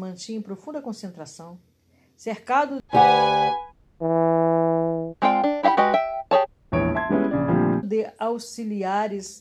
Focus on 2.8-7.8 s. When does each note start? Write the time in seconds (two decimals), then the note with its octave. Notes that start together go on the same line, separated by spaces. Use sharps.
2.93 D2 G4 B4 F#5 G#5
4.02 E3
5.22 G#3 C4 F4 D5 G5
5.44 D4
5.63 E4 G4 F5 F#5 B5
5.77 G#3 F#4 G4 B4 D#5
5.94 E5 G5
6.31 G4 G#4 C#5 A5
6.72 E1 A#1 E3 C#5 D7
6.95 E5 A5 C6 G#6
7.09 G3 G#3 B3 C#4 E4
7.31 A#1 C#3 D5
7.48 A#2 D3 F3 G3 A3 C4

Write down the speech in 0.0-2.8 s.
mantinha em profunda concentração, cercado